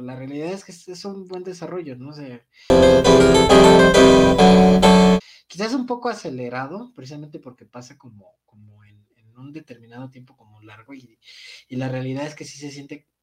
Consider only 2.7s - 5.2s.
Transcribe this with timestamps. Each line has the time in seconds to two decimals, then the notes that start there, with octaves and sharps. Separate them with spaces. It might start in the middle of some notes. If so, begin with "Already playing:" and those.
Already playing: E2 C3 F3
2.82 C5
3.05 E2 C3 F3 B4
3.20 A#4
3.34 A4
3.49 F2 C3 D#3 G3 G#4
3.64 A4
3.79 C5
3.94 F2 C3 D#3 G3 B4
4.39 F#2 D3 F#3
4.83 F#2 D3 F#3 A4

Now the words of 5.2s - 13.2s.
quizás un poco acelerado, precisamente porque pasa como, como en, un determinado tiempo como largo y, la realidad es que sí se siente,